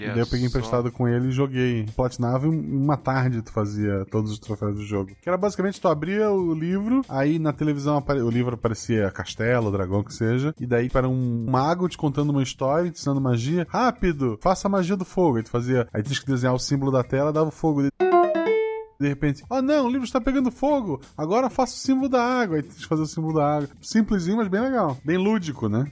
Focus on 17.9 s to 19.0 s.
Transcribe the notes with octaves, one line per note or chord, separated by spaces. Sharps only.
F#4
F4
D#5
E4
A4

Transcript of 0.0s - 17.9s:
E daí eu peguei só. emprestado com ele e joguei. Platinava em uma tarde tu fazia todos os troféus do jogo. Que era basicamente tu abria o livro, aí na televisão o livro aparecia castelo, dragão, que seja, e daí para um mago te contando uma história, te ensinando magia. Rápido, faça a magia do fogo. Aí tu fazia, aí tinha que desenhar o símbolo da tela, dava o fogo, e